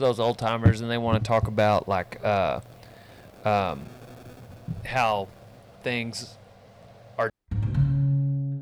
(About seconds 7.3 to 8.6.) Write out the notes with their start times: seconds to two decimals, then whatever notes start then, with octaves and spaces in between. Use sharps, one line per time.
7.51 G#2
7.62 B2
7.74 C#3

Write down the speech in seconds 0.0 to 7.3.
those old timers, and they want to talk about like, uh, um, how things are